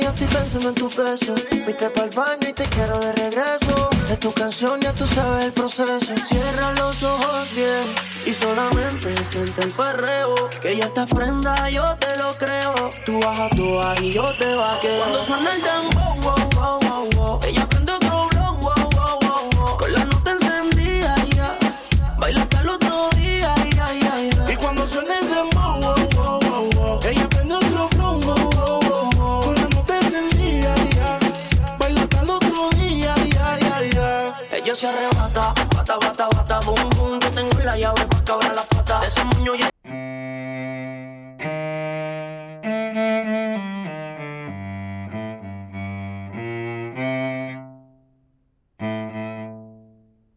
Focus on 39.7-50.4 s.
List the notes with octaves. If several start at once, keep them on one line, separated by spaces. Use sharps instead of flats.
C3
D#3
A3
A3
A3
G3
D#3
D3
G2
A2
G2
G2
A#2
C3
A2
A2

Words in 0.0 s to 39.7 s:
y ya estoy pensando en tu peso. Fuiste para el baño y te quiero de regreso. Es tu canción, ya tú sabes el proceso. Cierra los ojos bien y solamente siente el perreo. Que ya estás prenda, yo te lo creo. Tú bajas tú y yo te vaqueo. Cuando suena el dembow, wow, wow, wow, wow. Ella prende otro blow, wow, wow, wow, wow. Con la nota encendida, ya. Baila hasta el otro día, ya, ya, ya. Y cuando suena el dembow, wow, Ya